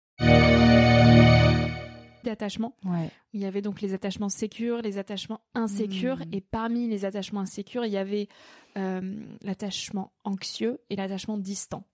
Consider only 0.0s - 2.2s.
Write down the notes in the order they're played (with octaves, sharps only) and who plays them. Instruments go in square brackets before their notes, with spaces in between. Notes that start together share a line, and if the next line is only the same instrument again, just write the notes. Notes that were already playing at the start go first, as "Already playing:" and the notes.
[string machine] D#2 A#2 D5 D#5 F#5 C#7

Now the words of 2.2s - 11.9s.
d'attachements. Ouais. Il y avait donc les attachements sécures, les attachements insécures, hmm. et parmi les attachements insécures, il y avait euh, l'attachement anxieux et l'attachement distant.